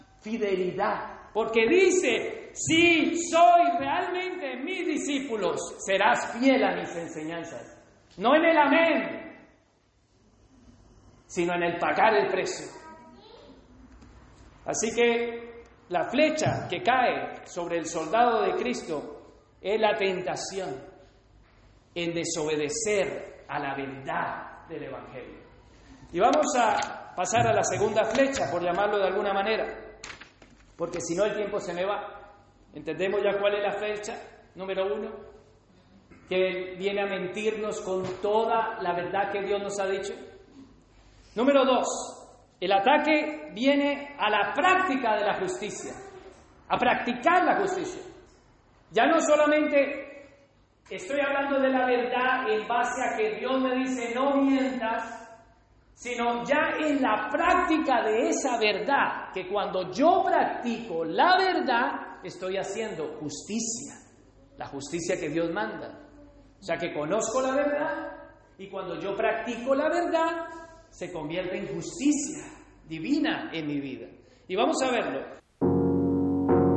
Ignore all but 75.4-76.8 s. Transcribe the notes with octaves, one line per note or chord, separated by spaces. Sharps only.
F#2 C#3 F3 A#3
F#2 C#3 F3 A#3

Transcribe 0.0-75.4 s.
fidelidad. Porque dice, si soy realmente mis discípulos, serás fiel a mis enseñanzas. No en el amén, sino en el pagar el precio. Así que la flecha que cae sobre el soldado de Cristo es la tentación en desobedecer a la verdad del Evangelio. Y vamos a pasar a la segunda flecha, por llamarlo de alguna manera, porque si no el tiempo se me va. ¿Entendemos ya cuál es la flecha? Número uno, que viene a mentirnos con toda la verdad que Dios nos ha dicho. Número dos, el ataque viene a la práctica de la justicia, a practicar la justicia. Ya no solamente estoy hablando de la verdad en base a que Dios me dice no mientas, sino ya en la práctica de esa verdad, que cuando yo practico la verdad, estoy haciendo justicia, la justicia que Dios manda. O sea que conozco la verdad y cuando yo practico la verdad, se convierte en justicia divina en mi vida. Y vamos a verlo.